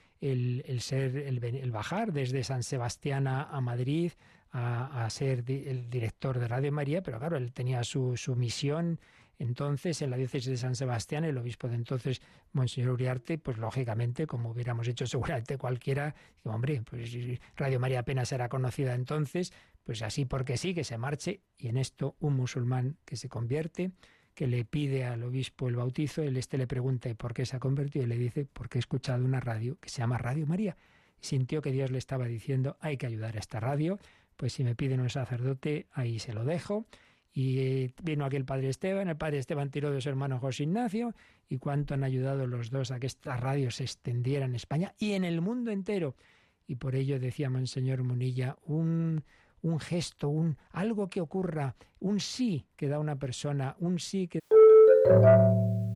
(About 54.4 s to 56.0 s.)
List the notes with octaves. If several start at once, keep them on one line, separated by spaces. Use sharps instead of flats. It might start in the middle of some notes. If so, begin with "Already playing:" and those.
A4
A4
C5
A2 F#3 C#5
E5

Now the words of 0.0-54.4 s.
el, ser, el, bajar desde San Sebastián a, Madrid a, ser el director de Radio María, pero claro, él tenía su, su misión. Entonces, en la diócesis de San Sebastián, el obispo de entonces, Monseñor Uriarte, pues lógicamente, como hubiéramos hecho seguramente cualquiera, hombre, pues Radio María apenas era conocida entonces, pues así porque sí, que se marche, y en esto un musulmán que se convierte, que le pide al obispo el bautizo, él este le pregunta ¿y por qué se ha convertido? Y le dice, porque he escuchado una radio que se llama Radio María. Y sintió que Dios le estaba diciendo, hay que ayudar a esta radio, pues si me piden un sacerdote, ahí se lo dejo. Y vino aquí el padre Esteban, el padre Esteban tiró de su hermano José Ignacio, y cuánto han ayudado los dos a que esta radio se extendiera en España y en el mundo entero. Y por ello decía Monseñor Munilla, un, un gesto, un algo que ocurra, un sí que da una persona, un sí que